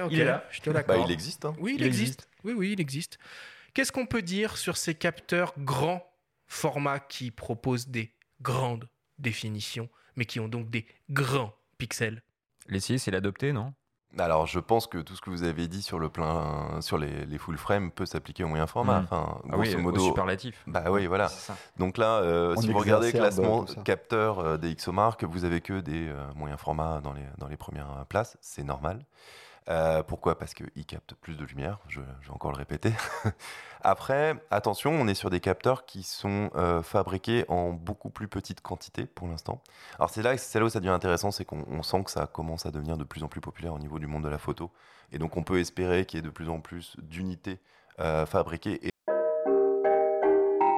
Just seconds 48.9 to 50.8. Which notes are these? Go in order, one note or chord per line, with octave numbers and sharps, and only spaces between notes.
F4 A#4 C#5 D#5
C#4 G4 A#4
G4 A#4 C#5 D#5 G5
D#4 G4 C#5 F5 G#5
F4 G5 A#5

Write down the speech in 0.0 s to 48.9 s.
Il est là. Je te l'accorde. Bah, il existe. hein. Oui, il, Il existe. existe. Oui, oui, il existe. Qu'est-ce qu'on peut dire sur ces capteurs grands formats qui proposent des grandes définitions, mais qui ont donc des grands pixels? L'essayer, c'est l'adopter, non? Alors, je pense que tout ce que vous avez dit sur le plein, sur les, les full frame peut s'appliquer au moyen format. Mm. Enfin, Ah oui, grosso au modo. superlatif. Bah oui, voilà. Donc là, euh, si vous regardez classement capteur euh, des XOMark, vous avez que des euh, moyens formats dans les, dans les premières places. C'est normal. Euh, pourquoi? Parce qu'ils captent plus de lumière, je, vais encore le répéter. Après, attention, on est sur des capteurs qui sont euh, fabriqués en beaucoup plus petite quantité pour l'instant. Alors c'est là, là où ça devient intéressant, c'est qu'on on sent que ça commence à devenir de plus en plus populaire au niveau du monde de la photo. Et donc on peut espérer qu'il y ait de plus en plus d'unités euh, fabriquées.